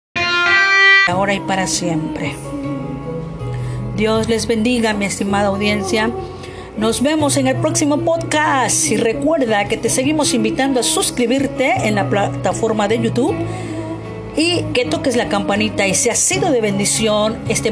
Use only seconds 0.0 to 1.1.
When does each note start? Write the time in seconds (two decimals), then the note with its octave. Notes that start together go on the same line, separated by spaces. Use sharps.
0.16 F4
0.46 G4